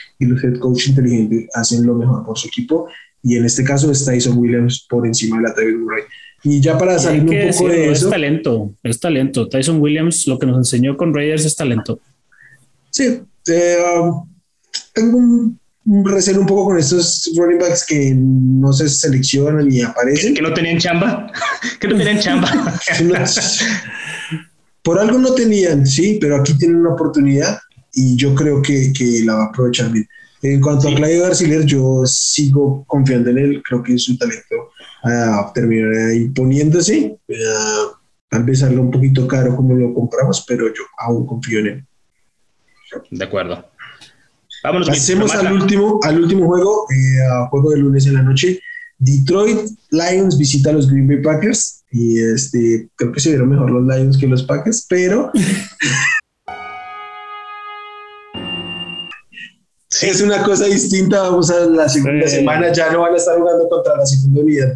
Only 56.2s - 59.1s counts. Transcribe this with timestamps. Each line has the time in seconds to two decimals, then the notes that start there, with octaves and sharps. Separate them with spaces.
56.48 G#4 F#5
58.34 A1 F3 F7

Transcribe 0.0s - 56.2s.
y los head coach inteligentes hacen lo mejor por su equipo y en este caso está Tyson Williams por encima de la David Murray. Y ya para salir un poco de eso. Es talento, es talento. Tyson Williams lo que nos enseñó con Raiders es talento. Sí, eh, um, tengo un, recelo un poco con estos running backs que no se seleccionan ni aparecen. Que, no tenían chamba, que no tenían chamba. Por algo no tenían, sí, pero aquí tienen una oportunidad y yo creo que, que la va a aprovechar bien. En cuanto a Claudio García, yo sigo confiando en él, creo que su talento uh, terminará imponiéndose. Uh, tal vez salga un poquito caro como lo compramos, pero yo aún confío en él. De acuerdo. Vámonos Pasemos al último, al último juego, eh, juego de lunes en la noche. Detroit Lions visita a los Green Bay Packers y este creo que se vieron mejor los Lions que los Packers, pero